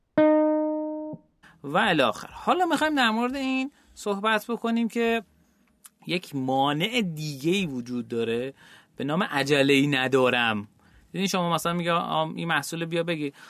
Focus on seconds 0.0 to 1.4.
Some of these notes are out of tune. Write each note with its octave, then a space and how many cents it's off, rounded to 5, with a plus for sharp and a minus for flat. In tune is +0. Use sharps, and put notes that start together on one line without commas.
D#4 -25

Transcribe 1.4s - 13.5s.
و الاخر حالا می‌خوایم در مورد این صحبت بکنیم که یک مانع دیگه ای وجود داره به نام عجله ای ندارم. یعنی شما مثلا میگه این محصول بیا بگی.